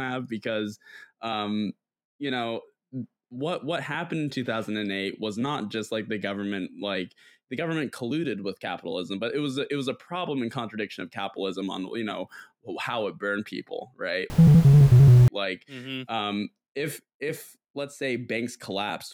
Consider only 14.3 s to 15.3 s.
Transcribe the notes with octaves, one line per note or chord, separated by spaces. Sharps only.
E3
D3
E3
C#3
D3
C#3
B2
C#3
B2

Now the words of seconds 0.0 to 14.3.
have because, um, you know, what what happened in 2008 was not just like the government like the government colluded with capitalism but it was a, it was a problem and contradiction of capitalism on you know how it burned people right